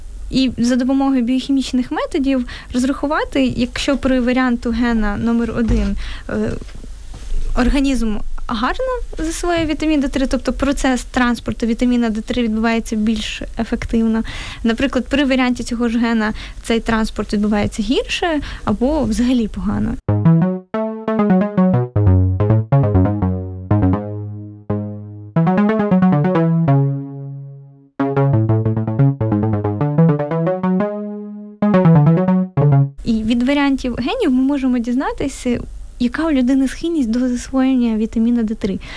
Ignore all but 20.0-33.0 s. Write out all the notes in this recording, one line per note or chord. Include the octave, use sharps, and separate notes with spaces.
G#2
E3
F#3
A3
A3
G#3
F#3
G#3
F#3
B2
G#2
F#2
G#2
A2
C#3
G#2
F#2
G#2
F#2
G#2
F#2
G#2
G#2
E3
F#3
G#3
A3
G#3
F#3
F#3
D3
F#3
E3
C#3
C#3
C#3
A2
A2
A2
A2
A2
C#3
A2
G#2
A2
G#2
G#2
D3
E3
D3
D3
E3
F#3
F#3
G#3
G#3
F#3
E3
D3
E3
F#3
F#3
C#3
D3
C#3